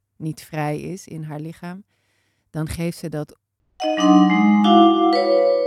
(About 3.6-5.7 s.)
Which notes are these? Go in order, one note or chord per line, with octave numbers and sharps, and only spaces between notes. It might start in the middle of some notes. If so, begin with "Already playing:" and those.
D#4 D#5 F#5
F#3 D4 D#4 F#5 C6
G#3 D#4
E4 F#4 F5 F#5 D6
B4 C#5